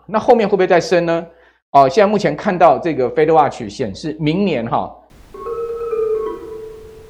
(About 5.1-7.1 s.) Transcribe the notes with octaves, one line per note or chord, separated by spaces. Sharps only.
G4
A#4
A#4
A#4
A#4
A4
A4
G4
F4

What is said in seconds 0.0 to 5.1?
那后面会不会再升呢？哦，现在目前看到这个 FedWatch 显示，明年哈。